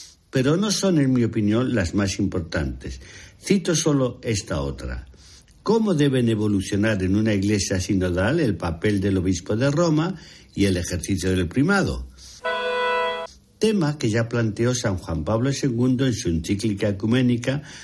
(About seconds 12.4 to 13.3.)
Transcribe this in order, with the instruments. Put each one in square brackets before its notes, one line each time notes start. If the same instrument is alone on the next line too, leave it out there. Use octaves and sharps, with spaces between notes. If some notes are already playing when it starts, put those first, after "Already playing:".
[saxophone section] G#3 A#3 E5 [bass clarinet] B4